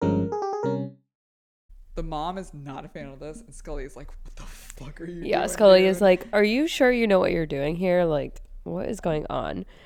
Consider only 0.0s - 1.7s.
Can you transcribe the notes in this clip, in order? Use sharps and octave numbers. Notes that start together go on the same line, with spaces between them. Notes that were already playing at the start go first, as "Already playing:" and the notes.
G1 G2 F3 G#3 C#4 A#4
G#4
G4
G#4
C3 G3 C#4 A#4